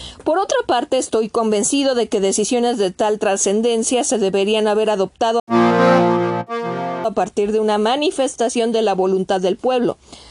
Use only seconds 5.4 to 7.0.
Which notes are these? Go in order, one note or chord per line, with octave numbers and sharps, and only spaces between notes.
A#2 F3 A#3
C4
A#3
A#3
A#3
C3 F3